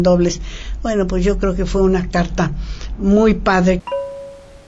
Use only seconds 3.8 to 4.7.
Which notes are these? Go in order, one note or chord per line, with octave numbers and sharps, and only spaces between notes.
C#5 B5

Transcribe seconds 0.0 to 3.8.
dobles. Bueno, pues yo creo que fue una carta muy padre